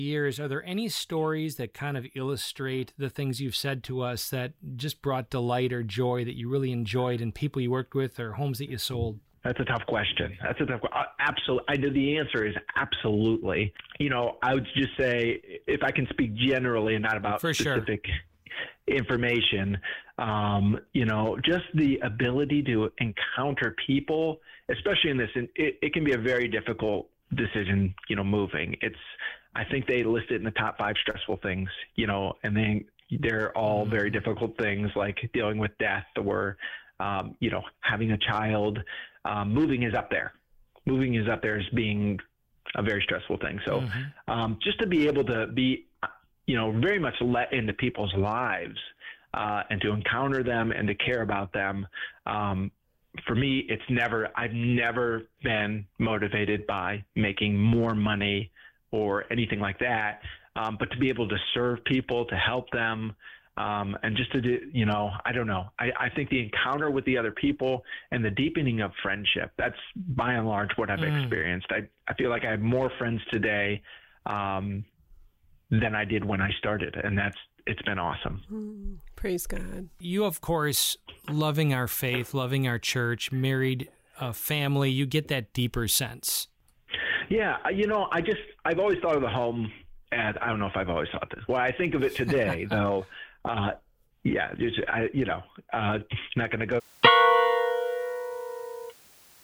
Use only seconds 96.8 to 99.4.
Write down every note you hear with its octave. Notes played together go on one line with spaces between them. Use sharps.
A#4 B4 F5 C#6 F#6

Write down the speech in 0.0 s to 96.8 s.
years, are there any stories that kind of illustrate the things you've said to us that just brought delight or joy that you really enjoyed and people you worked with or homes that you sold? That's a tough question. That's a tough question. Uh, absolutely. I. The answer is absolutely. You know, I would just say if I can speak generally and not about For specific sure. information, um, you know, just the ability to encounter people, especially in this, it, it can be a very difficult decision, you know, moving. It's, I think they list it in the top five stressful things, you know, and then they're all very mm. difficult things like dealing with death or um, you know, having a child, um, moving is up there. Moving is up there as being a very stressful thing. So mm-hmm. um, just to be able to be, you know, very much let into people's lives uh, and to encounter them and to care about them. Um, for me, it's never, I've never been motivated by making more money or anything like that. Um, but to be able to serve people, to help them, um, and just to do, you know, I don't know. I, I think the encounter with the other people and the deepening of friendship, that's by and large what I've mm. experienced. I, I feel like I have more friends today um, than I did when I started. And that's, it's been awesome. Mm, praise God. You, of course, loving our faith, loving our church, married a family, you get that deeper sense. Yeah. You know, I just, I've always thought of the home and I don't know if I've always thought this. Well, I think of it today, though, uh, yeah, just, I, you know, uh, not going to go